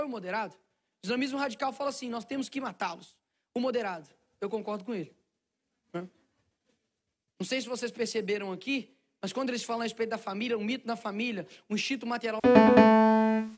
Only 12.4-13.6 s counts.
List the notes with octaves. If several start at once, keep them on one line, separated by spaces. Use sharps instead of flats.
B3
A3
B3
A3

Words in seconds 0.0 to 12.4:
o moderado? O islamismo radical fala assim: nós temos que matá-los. O moderado, eu concordo com ele. Não sei se vocês perceberam aqui, mas quando eles falam a respeito da família, um mito na família, o instinto material